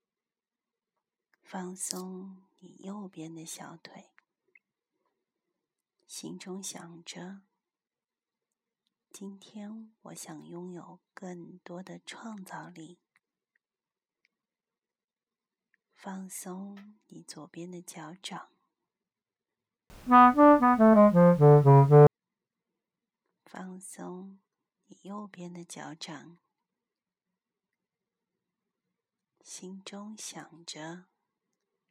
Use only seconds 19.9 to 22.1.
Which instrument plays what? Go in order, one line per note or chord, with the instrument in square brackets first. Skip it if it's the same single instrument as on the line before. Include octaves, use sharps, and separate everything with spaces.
[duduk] B3
D4
B3
A3
G#3
F3
D3
C#3
D3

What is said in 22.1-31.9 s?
放松你右边的脚掌。心中想着：